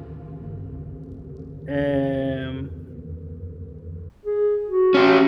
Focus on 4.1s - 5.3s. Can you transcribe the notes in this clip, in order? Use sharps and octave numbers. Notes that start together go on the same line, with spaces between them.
G#4
F#4
C#4 G4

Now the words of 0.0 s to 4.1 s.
É...